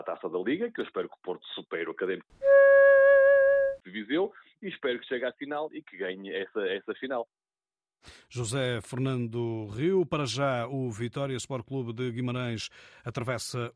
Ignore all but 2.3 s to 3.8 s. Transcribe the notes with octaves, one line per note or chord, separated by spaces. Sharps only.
C#5